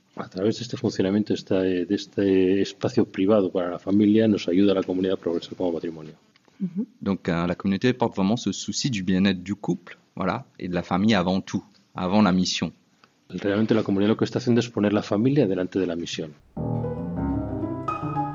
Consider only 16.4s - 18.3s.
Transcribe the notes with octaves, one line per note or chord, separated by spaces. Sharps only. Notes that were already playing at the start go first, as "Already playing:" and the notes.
D#1
B4
F2
C#2
G#2
C3
E4
D#6
D3
G#5